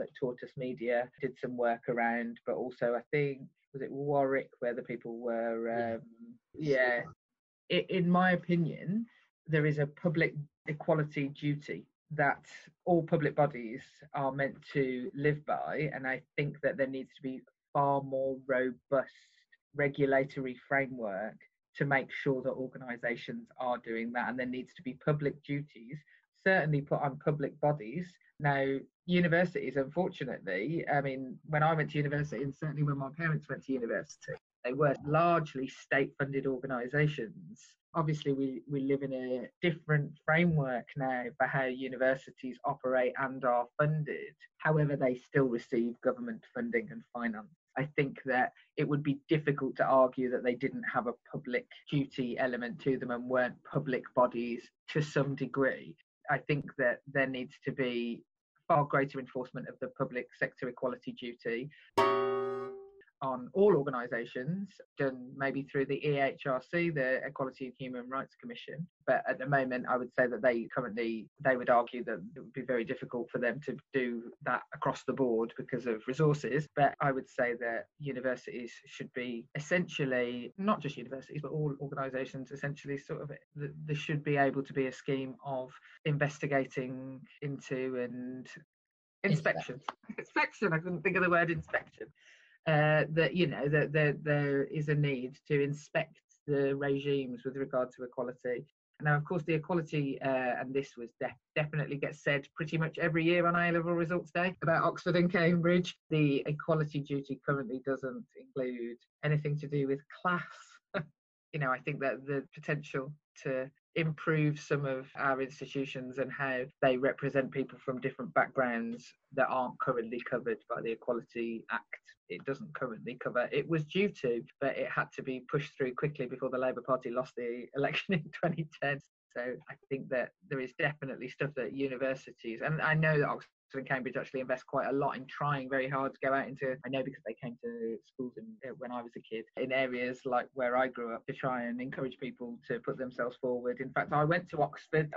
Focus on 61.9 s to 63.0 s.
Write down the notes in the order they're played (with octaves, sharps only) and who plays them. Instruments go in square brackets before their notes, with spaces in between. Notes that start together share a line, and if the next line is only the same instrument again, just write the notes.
[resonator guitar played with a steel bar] B2 C#5 [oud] G4 [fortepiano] E5 A#5 C#6